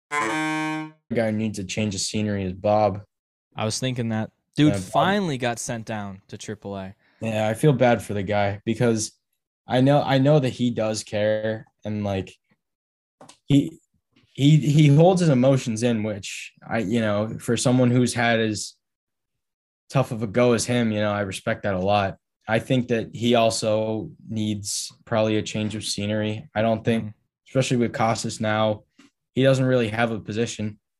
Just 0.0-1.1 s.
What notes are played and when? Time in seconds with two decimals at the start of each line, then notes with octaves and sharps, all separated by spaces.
0.12 D3
0.20 A2
0.29 D#3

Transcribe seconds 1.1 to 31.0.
guy who needs a change of scenery is Bob. I was thinking that dude Yeah, finally got sent down to AAA. Yeah, I feel bad for the guy because I know I know that he does care and like he he he holds his emotions in, which I you know for someone who's had as tough of a go as him, you know, I respect that a lot. I think that he also needs probably a change of scenery. I don't think, Mhm. especially with Casas now, he doesn't really have a position.